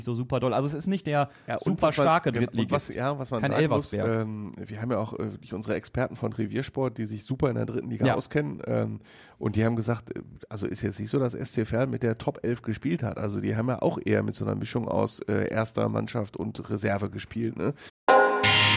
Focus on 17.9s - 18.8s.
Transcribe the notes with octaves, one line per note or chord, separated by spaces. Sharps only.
G#3 C4
G#2 F4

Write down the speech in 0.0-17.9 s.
so super doll. Also es ist nicht der Ja, super was man- starke Drittligist. Und was, ja, was man Kein sagen muss, Elversberg. ähm, wir haben ja auch äh, unsere Experten von Reviersport, die sich super in der dritten Liga Ja. auskennen. Ähm, und die haben gesagt, äh, also ist jetzt nicht so, dass SC Verl mit der Top 11 gespielt hat. Also die haben ja auch eher mit so einer Mischung aus äh, erster Mannschaft und Reserve gespielt. Ne?